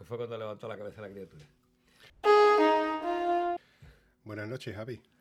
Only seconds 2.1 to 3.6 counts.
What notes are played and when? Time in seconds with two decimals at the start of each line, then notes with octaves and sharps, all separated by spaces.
2.25 G#4
2.61 D#4
3.04 F4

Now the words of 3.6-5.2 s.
Buenas noches, Javi.